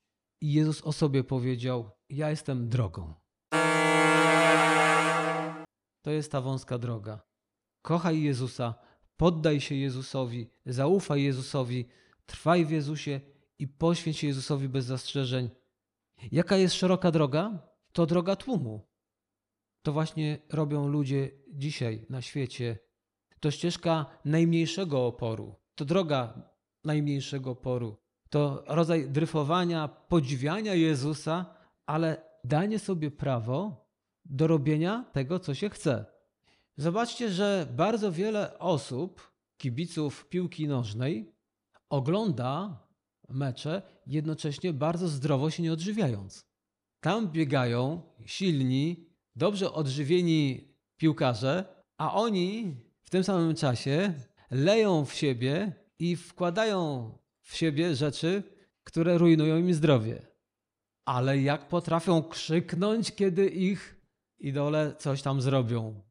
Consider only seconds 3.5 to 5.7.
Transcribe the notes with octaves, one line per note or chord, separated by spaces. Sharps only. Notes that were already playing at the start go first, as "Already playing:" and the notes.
D#3 E3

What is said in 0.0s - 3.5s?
I Jezus o sobie powiedział: Ja jestem drogą.